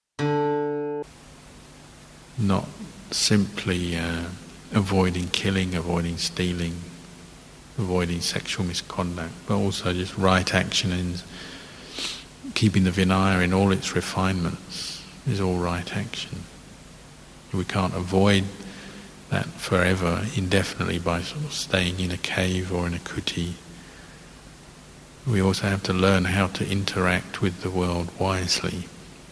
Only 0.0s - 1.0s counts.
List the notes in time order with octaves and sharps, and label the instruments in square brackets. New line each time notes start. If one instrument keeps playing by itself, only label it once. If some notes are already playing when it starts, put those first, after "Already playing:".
[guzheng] D3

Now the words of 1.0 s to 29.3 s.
not simply uh, avoiding killing, avoiding stealing, avoiding sexual misconduct, but also just right action and keeping the Vinaya in all its refinements is all right action. We can't avoid that forever, indefinitely, by sort of staying in a cave or in a kuti. We also have to learn how to interact with the world wisely,